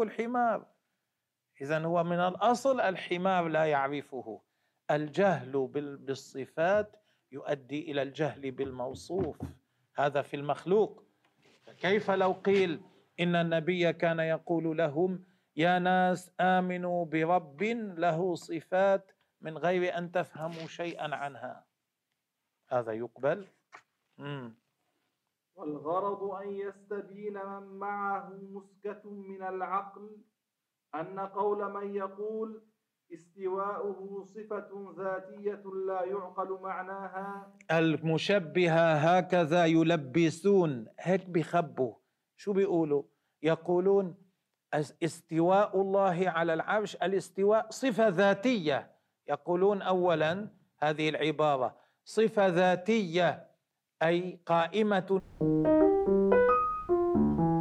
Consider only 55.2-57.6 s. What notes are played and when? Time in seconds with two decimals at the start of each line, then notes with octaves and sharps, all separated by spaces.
55.41 D#3
55.65 D#4
55.81 G4
56.06 G3
56.32 B4
56.48 D#6
56.89 F4
57.14 D2
57.38 E3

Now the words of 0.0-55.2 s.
الحمار. إذا هو من الأصل الحمار لا يعرفه. الجهل بالصفات يؤدي إلى الجهل بالموصوف. هذا في المخلوق. كيف لو قيل إن النبي كان يقول لهم يا ناس آمنوا برب له صفات من غير أن تفهموا شيئا عنها؟ هذا يقبل؟ مم. والغرض أن يستبين من معه مسكة من العقل أن قول من يقول استواؤه صفة ذاتية لا يعقل معناها. المشبهة هكذا يلبسون هيك بيخبوا شو بيقولوا؟ يقولون استواء الله على العرش الاستواء صفة ذاتية. يقولون أولا هذه العبارة صفة ذاتية. أي قائمة